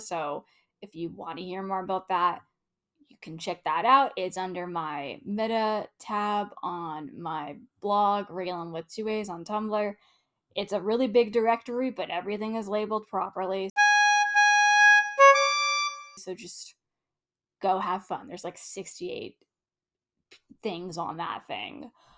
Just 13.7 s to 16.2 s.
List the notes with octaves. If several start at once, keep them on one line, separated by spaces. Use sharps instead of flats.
G#5
G#5
C#5
D6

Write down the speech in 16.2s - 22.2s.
So just go have fun. There's like 68 things on that thing.